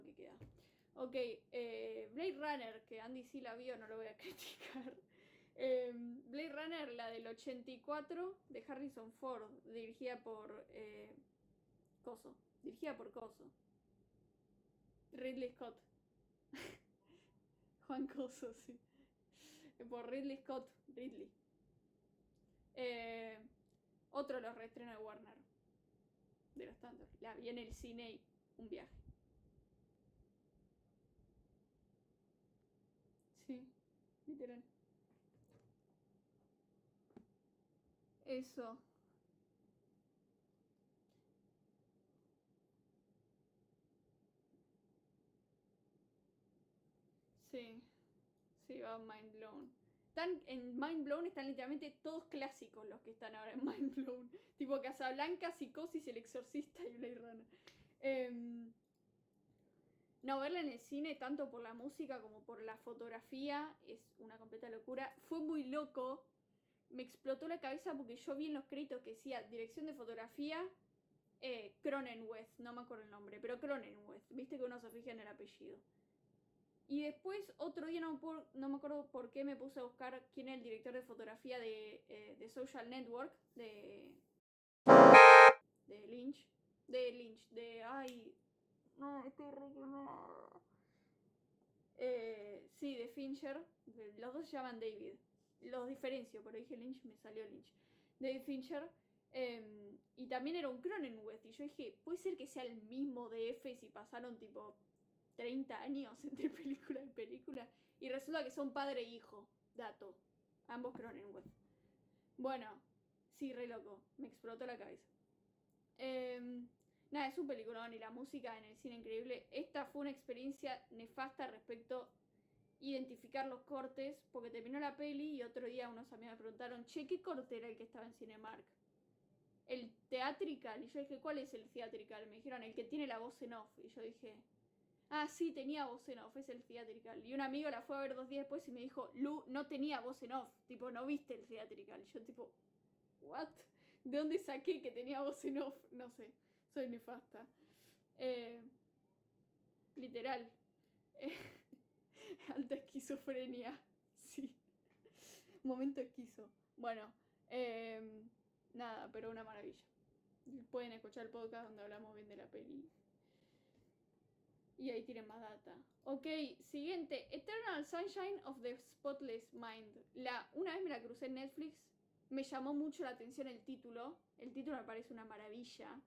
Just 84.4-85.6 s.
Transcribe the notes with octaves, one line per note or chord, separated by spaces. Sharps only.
C#3 E3 G3 A#3 C4 C#4
A4 A#4 C5 D#5 G5 G#5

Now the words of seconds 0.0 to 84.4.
que queda. Ok, eh, Blade Runner, que Andy sí la vio, no lo voy a criticar. Em, Blade Runner, la del 84, de Harrison Ford, dirigida por eh, Coso. Dirigida por Coso. Ridley Scott. Juan Coso, sí. Por Ridley Scott. Ridley. Eh, otro los reestrenos de Warner. De los tantos. La vi en el cine y un viaje. Sí, literal. Eso. Sí. Sí, va Mind Blown. Están en Mind Blown están literalmente todos clásicos los que están ahora en Mind Blown. tipo Casablanca, Psicosis, El Exorcista y Blade Runner. Em, no, verla en el cine, tanto por la música como por la fotografía, es una completa locura. Fue muy loco me explotó la cabeza porque yo vi en los créditos que decía dirección de fotografía eh, Cronenweth, no me acuerdo el nombre, pero Cronenweth, viste que uno se fija en el apellido. Y después, otro día, no, no me acuerdo por qué, me puse a buscar quién es el director de fotografía de, eh, Social Network, de,